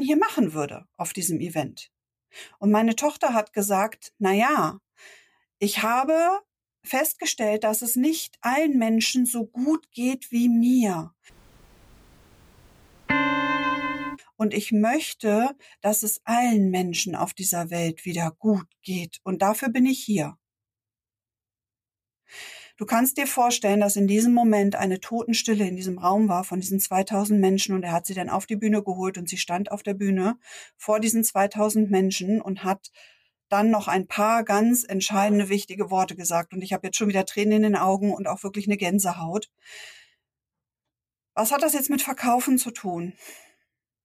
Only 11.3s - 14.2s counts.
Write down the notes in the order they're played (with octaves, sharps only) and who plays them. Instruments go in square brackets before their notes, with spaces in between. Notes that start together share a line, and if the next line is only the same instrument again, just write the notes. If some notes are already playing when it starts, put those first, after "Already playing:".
[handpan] C#4 [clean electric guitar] D4 [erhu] C5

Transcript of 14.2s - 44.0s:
Und ich möchte, dass es allen Menschen auf dieser Welt wieder gut geht. Und dafür bin ich hier. Du kannst dir vorstellen, dass in diesem Moment eine Totenstille in diesem Raum war von diesen 2000 Menschen und er hat sie dann auf die Bühne geholt und sie stand auf der Bühne vor diesen 2000 Menschen und hat dann noch ein paar ganz entscheidende, wichtige Worte gesagt. Und ich habe jetzt schon wieder Tränen in den Augen und auch wirklich eine Gänsehaut. Was hat das jetzt mit Verkaufen zu tun?